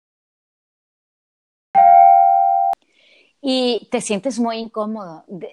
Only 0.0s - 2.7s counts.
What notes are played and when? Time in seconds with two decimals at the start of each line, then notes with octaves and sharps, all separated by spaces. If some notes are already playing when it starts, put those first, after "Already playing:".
1.75 F5 G5